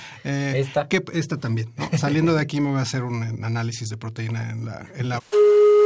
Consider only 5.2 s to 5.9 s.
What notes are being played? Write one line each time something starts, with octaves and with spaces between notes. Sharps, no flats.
G#4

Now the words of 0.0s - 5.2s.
Eh, esta. esta también. Saliendo de aquí me voy a hacer un análisis de proteína en la, en la